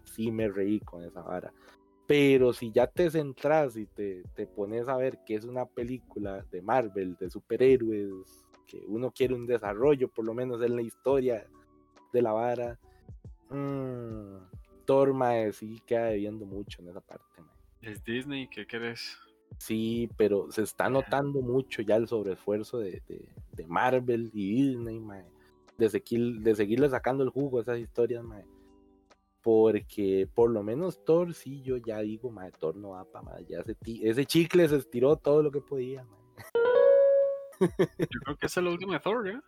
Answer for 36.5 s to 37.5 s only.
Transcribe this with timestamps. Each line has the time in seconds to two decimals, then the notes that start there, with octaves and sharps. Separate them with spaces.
36.55 A#4
36.65 B4
36.75 C#5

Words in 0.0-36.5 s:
Sí me reí con esa vara. Pero si ya te centras y te, te pones a ver que es una película de Marvel, de superhéroes, que uno quiere un desarrollo, por lo menos en la historia de la vara, mmm, Thor, mae, sí queda debiendo mucho en esa parte. Es Disney, ¿qué querés? Sí, pero se está notando mucho ya el sobreesfuerzo de, de, de Marvel y Disney, mae, de, seguir, de seguirle sacando el jugo a esas historias, mae. Porque por lo menos Thor, sí, yo ya digo, mae, Thor no va para más. Ya ese, ti- ese chicle se estiró todo lo que podía.